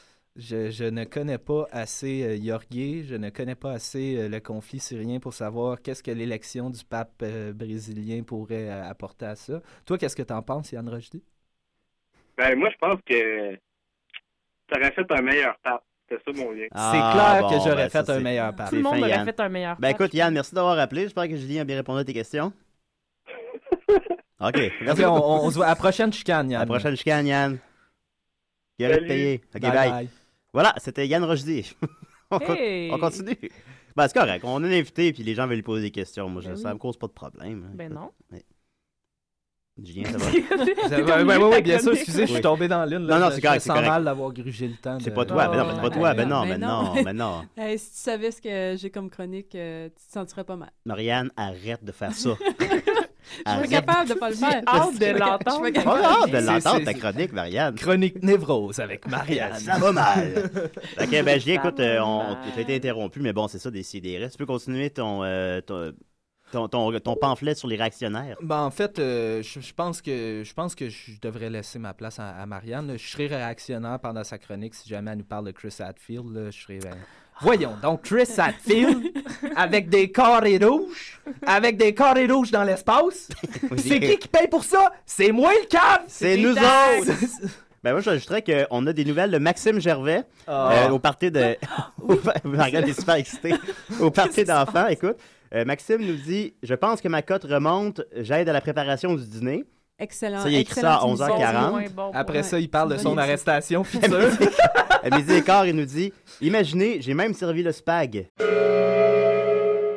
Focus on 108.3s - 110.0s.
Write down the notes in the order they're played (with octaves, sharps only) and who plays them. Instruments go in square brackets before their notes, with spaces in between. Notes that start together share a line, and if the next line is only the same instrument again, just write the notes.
[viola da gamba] B2 F#3 G3 [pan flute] G#4 [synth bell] A4 [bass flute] E5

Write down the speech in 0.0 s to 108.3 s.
je, je ne connais pas assez euh, Jorge, je ne connais pas assez euh, le conflit syrien pour savoir qu'est-ce que l'élection du pape euh, brésilien pourrait euh, apporter à ça. Toi, qu'est-ce que t'en penses, Yann Rochdy? Ben, moi, je pense que ça aurait fait un meilleur pape. C'est ça mon lien. Ah, C'est clair bon, que j'aurais ben, fait un meilleur pape. Tout le C'est monde fin, aurait fait un meilleur Ben écoute, Yann, merci d'avoir appelé. J'espère que Julien a bien répondu à tes questions. OK. Merci on, beaucoup. on- on se voit à la prochaine chicane, Yann. À la prochaine chicane, Yann. Il Salut. payer. OK, Bye bye. bye. Voilà, c'était Yann Rochdy. on, con- Hey. on continue. Ben, c'est correct. On a un invité, puis les gens veulent lui poser des questions. Moi, je- Ben ça oui. me cause pas de problème. hein. Ben non. Julien, ça va? Vous avez- ouais, ouais, ouais, bien sûr, excusez, je suis tombé dans l'une. Non, non, c'est correct, Je c'est sens mal d'avoir grugé le temps. C'est de- pas toi. Ben non, c'est pas toi. Ben non, ben ben non. ben non. Si tu savais ce que j'ai comme chronique, euh, tu te sentirais pas mal. Marianne, arrête de faire ça. Je suis capable de pas le faire. hâte de l'entendre. Hâte de l'entendre, ta chronique, Marianne. Chronique névrose avec Marianne. Ça va mal. ok, ben, Julien, Ça écoute, va euh, on, as été interrompu, mais bon, c'est ça, des CDR. Tu peux continuer ton, euh, ton, ton, ton, ton pamphlet sur les réactionnaires? Ben, en fait, euh, je, je pense que je pense que je devrais laisser ma place à, à Marianne. Je serai réactionnaire pendant sa chronique si jamais elle nous parle de Chris Hadfield. là, je serai. ben, Voyons donc, Chris Hadfield avec des carrés rouges, avec des carrés rouges dans l'espace. C'est qui qui paye pour ça? C'est moi le câble. C'est nous autres! Ben moi, j'ajouterais qu'on a des nouvelles de Maxime Gervais Ah. euh, au party de... au pa- Marianne est super excitée. Au party d'enfants, écoute. Euh, Maxime nous dit «Je pense que ma cote remonte. J'aide à la préparation du dîner. Excellent. Ça, il écrit ça à excellente 11h40. Moins bon pour- Après Ouais, ça, il parle de son arrestation future. À midi et quart, il nous dit «Imaginez, j'ai même servi le spag.